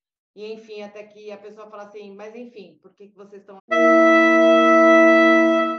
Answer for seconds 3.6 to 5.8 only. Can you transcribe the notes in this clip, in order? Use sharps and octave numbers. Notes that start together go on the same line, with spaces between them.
A#3 E4 E5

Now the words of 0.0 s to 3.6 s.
E, enfim, até que a pessoa fala assim, mas, enfim, por que, que vocês estão